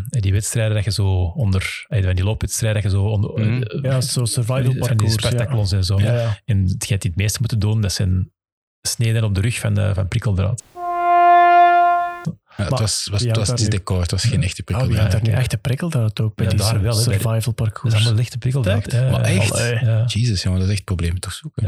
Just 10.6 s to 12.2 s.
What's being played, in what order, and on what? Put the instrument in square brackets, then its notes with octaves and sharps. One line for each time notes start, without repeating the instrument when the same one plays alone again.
[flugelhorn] F4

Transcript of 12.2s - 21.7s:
Ja, het Maar was, was, het was, het is decor, het was geen echte Oh, prikkel. je ja. hebt daar nu echt de prikkel dat ook bij Ja, die daar wel, hè. survival Dat parcours. is allemaal lichte prikkeldraad. Echt? Ja, Maar echt? Ja, Jezus, jongen, dat is echt een probleem toch zoeken.